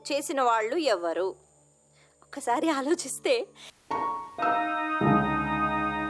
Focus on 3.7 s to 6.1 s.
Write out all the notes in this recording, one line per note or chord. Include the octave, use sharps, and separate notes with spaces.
A#5 C#6
D#4 F5 D#6 E6
C#2 D3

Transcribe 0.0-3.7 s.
చేసిన వాళ్ళు ఎవరు? ఒక్కసారి ఆలోచిస్తే